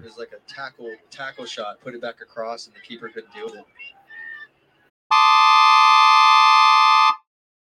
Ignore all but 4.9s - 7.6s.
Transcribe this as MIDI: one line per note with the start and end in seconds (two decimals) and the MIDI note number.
5.11 7.09 81
5.11 7.09 84
5.11 7.09 86
5.11 7.09 87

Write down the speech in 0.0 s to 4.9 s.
It goalkeeper. was like a tackle tackle shot, put it back across, and the keeper couldn't deal with it.